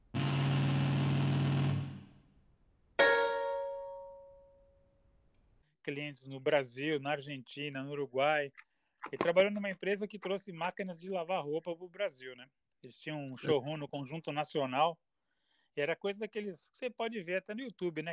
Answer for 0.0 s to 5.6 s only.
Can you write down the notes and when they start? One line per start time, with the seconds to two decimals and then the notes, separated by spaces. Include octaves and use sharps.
0.15 G2 C#3
2.99 A#4 C#5